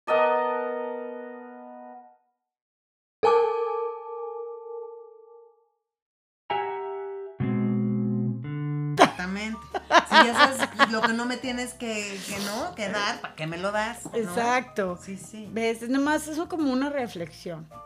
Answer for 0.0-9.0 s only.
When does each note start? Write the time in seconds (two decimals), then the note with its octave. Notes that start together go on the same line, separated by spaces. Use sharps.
0.07 B3 A#4 D#5 A5
3.23 A4 A#4 G#5 A5 D6
6.50 G4 E5 F#5 G#5 A#5
7.40 B2 G#3 C4
8.44 D3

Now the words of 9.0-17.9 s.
Exactamente. Si ya sabes lo que no me tienes que, que no, que dar, ¿para qué me lo das? ¿no? Exacto. Sí, sí. ¿Ves? Es nomás eso como una reflexión.